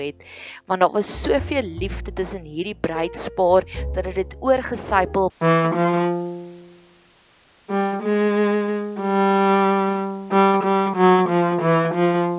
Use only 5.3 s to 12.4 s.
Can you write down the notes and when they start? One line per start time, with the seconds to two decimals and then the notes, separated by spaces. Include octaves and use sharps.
5.42 E3
5.75 F3
7.70 G3
8.03 G#3
9.01 G3
10.31 G3
10.64 G3
10.96 F#3
11.29 F3
11.62 E3
11.95 F3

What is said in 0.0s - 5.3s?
het, want daar was soveel liefde tussen hierdie bruidspaar dat dit oorgesypel